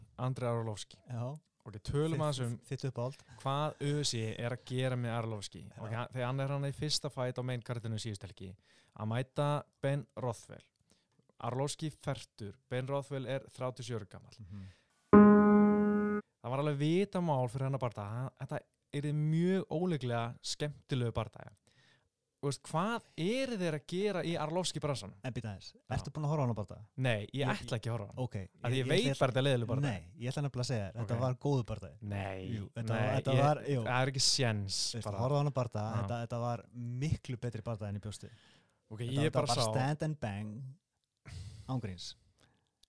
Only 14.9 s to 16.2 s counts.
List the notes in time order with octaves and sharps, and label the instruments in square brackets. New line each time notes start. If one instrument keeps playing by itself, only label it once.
[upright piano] G#3